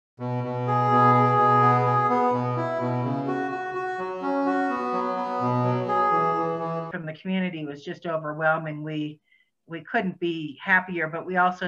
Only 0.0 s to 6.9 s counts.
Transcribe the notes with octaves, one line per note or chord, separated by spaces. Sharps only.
B2
B2
G#4
B2
G#4
B2
B3
G#4
B3
B2
E4
B2
C#3
F#4
F#4
F#4
F#3
C#4
F#4
B3
F#3
B3
B2
F#3
G#4
E3
E3
E3